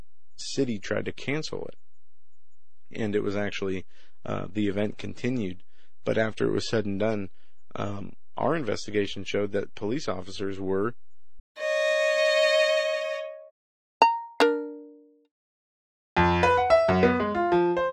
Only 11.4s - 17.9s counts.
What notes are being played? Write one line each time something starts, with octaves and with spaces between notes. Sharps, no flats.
C#5 D#5
A#5
D4 A#4
F2
B4
F#5
E5
F#2
B3
G#3
F4
F3
C5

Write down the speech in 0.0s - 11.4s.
city tried to cancel it. And it was actually, uh, the event continued. But after it was said and done, um, our investigation showed that police officers were